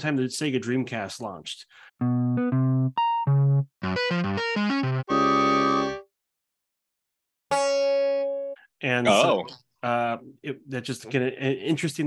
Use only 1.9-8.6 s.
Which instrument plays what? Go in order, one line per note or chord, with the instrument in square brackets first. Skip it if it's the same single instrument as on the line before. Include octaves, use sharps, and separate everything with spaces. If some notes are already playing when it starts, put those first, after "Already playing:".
[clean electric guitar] B2
B3
C3
A#5
C#3
[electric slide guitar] F#2
B4
F3
G2
A#4
G#3
C#4
C3
[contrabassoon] C#2 [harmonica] G4 D5 C#6 [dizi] D#6
[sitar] C#4